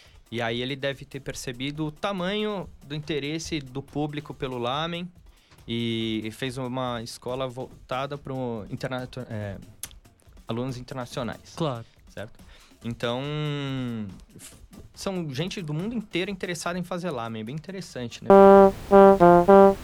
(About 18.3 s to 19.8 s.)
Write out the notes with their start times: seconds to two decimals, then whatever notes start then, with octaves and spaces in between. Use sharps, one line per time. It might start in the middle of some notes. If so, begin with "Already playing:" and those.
Already playing: G3
18.92 G3
19.20 F3
19.49 G3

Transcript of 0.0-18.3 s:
E aí ele deve ter percebido o tamanho do interesse do público pelo lamen e fez uma escola voltada para interna é, alunos internacionais, Claro. certo? Então, são gente do mundo inteiro interessada em fazer lamen, é bem interessante, né?